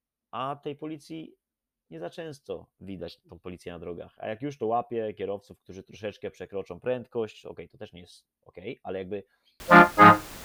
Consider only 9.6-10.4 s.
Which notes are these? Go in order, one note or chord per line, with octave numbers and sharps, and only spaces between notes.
F3 G#3 D4 F4
G#2 F3 G#3 D#4 G#4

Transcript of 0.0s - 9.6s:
a tej policji nie za często widać tą policję na drogach. A jak już to łapie kierowców, którzy troszeczkę przekroczą prędkość, ok, to też nie jest ok, ale jakby